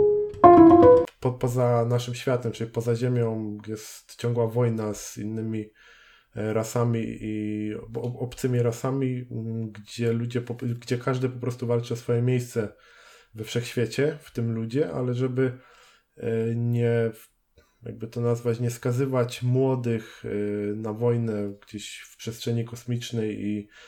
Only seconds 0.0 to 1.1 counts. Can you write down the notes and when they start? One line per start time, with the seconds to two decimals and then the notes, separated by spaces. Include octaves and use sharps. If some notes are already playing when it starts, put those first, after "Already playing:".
Already playing: G#4
0.44 F4
0.57 E4
0.70 F4
0.82 B4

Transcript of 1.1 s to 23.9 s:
po, poza naszym światem, czyli poza Ziemią, jest ciągła wojna z innymi e, rasami i ob- obcymi rasami, m, gdzie ludzie, gdzie każdy po prostu walczy o swoje miejsce we wszechświecie, w tym ludzie, ale żeby e, nie, jakby to nazwać, nie skazywać młodych e, na wojnę gdzieś w przestrzeni kosmicznej i